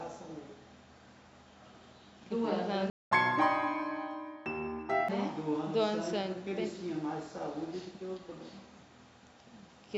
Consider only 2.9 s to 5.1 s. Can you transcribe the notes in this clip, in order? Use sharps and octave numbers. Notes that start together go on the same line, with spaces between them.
B1 A5 C6 G#6 C7 C#7
D4 D#4 G5 B5 C6
D#2 E7
G4 E5 F5